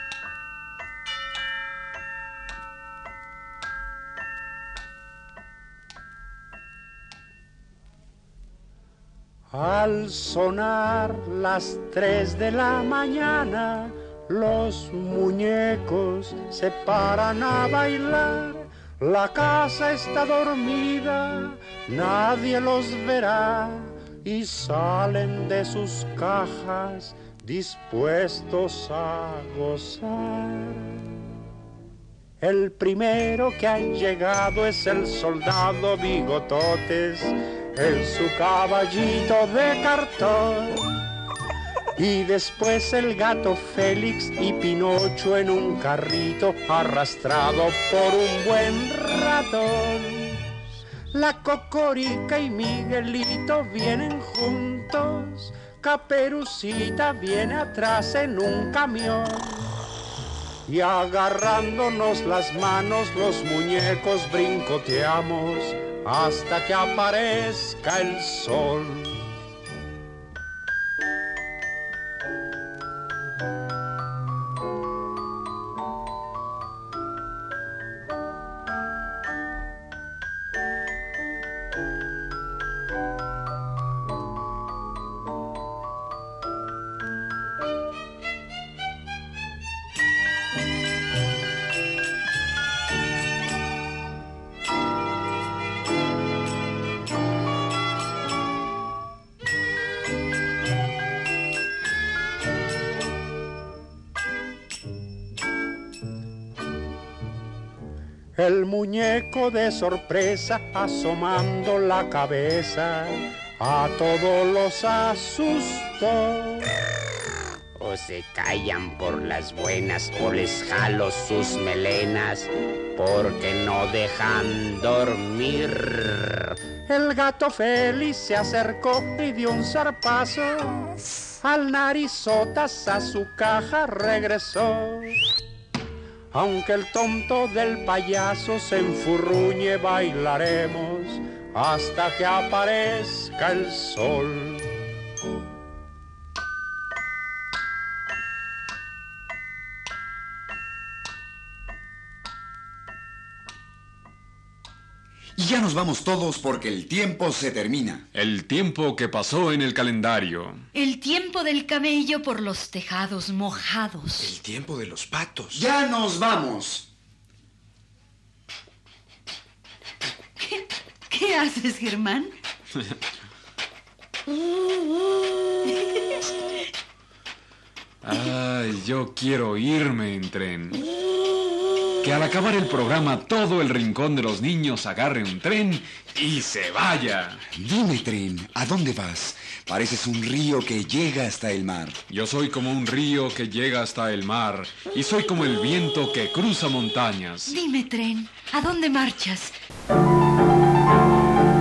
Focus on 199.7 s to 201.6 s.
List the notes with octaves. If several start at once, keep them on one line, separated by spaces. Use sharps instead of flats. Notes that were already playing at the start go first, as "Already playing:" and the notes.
D2 D3 F3 D5
B5
A5
D2 D3 F3 G5
G5
G5
A5
D2 D3 F3 C6
A5
D3 F3 G5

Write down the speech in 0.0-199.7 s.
Al sonar las tres de la mañana, los muñecos se paran a bailar. La casa está dormida, nadie los verá y salen de sus cajas dispuestos a gozar. El primero que ha llegado es el soldado Bigototes en su caballito de cartón. Y después el gato Félix y Pinocho en un carrito arrastrado por un buen ratón. La Cocorica y Miguelito vienen juntos, Caperucita viene atrás en un camión. Y agarrándonos las manos los muñecos brincoteamos hasta que aparezca el sol. El muñeco de sorpresa asomando la cabeza a todos los asustó. O se callan por las buenas o les jalo sus melenas porque no dejan dormir. El gato feliz se acercó y dio un zarpazo. Al narizotas a su caja regresó. Aunque el tonto del payaso se enfurruñe, bailaremos hasta que aparezca el sol. Y ya nos vamos todos porque el tiempo se termina. El tiempo que pasó en el calendario. El tiempo del camello por los tejados mojados. El tiempo de los patos. Ya nos vamos. ¿Qué, qué haces, Germán? Ay, yo quiero irme en tren. Que al acabar el programa todo el rincón de los niños agarre un tren y se vaya. Dime, tren, ¿a dónde vas? Pareces un río que llega hasta el mar. Yo soy como un río que llega hasta el mar y soy como el viento que cruza montañas. Dime, tren, ¿a dónde marchas?